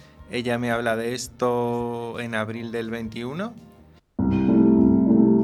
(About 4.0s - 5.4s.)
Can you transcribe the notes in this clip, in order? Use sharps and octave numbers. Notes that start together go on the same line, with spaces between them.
C2
C3 A3 E4
C2
C3 A3 E4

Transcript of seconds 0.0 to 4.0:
Ella me habla de esto en abril del 21